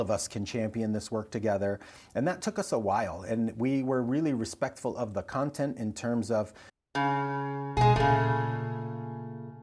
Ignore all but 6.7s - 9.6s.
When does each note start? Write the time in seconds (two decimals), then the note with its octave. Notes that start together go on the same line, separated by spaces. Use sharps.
6.95 C#3
7.77 B2 G#3 G#4
7.96 A#2 C#3 A3